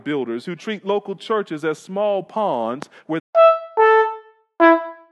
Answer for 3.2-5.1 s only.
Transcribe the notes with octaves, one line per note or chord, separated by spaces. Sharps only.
E5
A4
E4